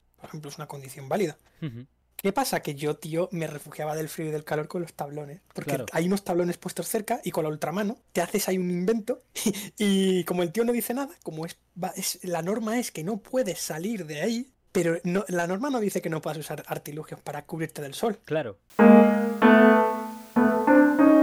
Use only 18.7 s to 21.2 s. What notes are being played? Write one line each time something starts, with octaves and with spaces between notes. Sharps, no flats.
G#3 A#3
A3 B3
A3 B3
C4 D4
C#4 D#4